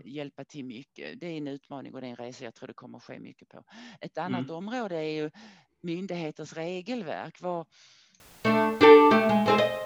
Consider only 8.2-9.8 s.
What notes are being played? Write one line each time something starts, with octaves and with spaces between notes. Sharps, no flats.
A3 D4
D4 G4 A4
A3 G4
G#3
G#3 C4 G#4
D#5